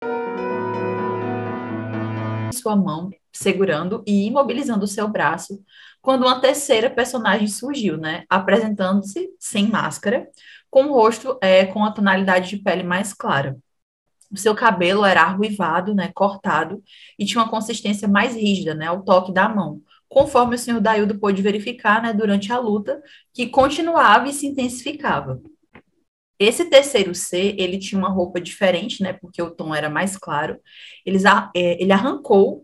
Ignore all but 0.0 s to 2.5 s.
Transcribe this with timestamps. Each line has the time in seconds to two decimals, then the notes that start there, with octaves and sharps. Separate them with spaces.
0.02 B3 A#4
0.26 F#3
0.37 B4
0.50 A2
0.73 F#3 B4
0.98 A2
1.21 B3
1.46 A2
1.70 A2
1.93 A2
2.17 A2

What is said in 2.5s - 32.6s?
sua mão, segurando e imobilizando o seu braço, quando uma terceira personagem surgiu, né? Apresentando-se sem máscara, com o rosto é, com a tonalidade de pele mais clara. O seu cabelo era arruivado, né, cortado, e tinha uma consistência mais rígida, né, ao toque da mão, conforme o senhor Daildo pôde verificar, né, durante a luta, que continuava e se intensificava. Esse terceiro C, ele tinha uma roupa diferente, né, porque o tom era mais claro. Eles, é, ele arrancou